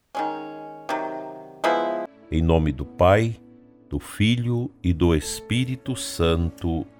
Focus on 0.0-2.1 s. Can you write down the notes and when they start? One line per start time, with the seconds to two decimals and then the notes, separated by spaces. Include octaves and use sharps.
0.15 D#3 G#3 C#4
0.89 C3 D#3 F#3
1.64 F3 G#3 B3 E4